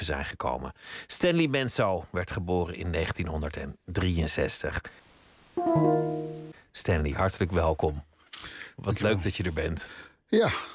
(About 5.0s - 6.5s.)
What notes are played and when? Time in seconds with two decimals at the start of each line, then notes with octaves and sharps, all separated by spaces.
5.57 F4
5.66 E4
5.75 D#3
5.84 F4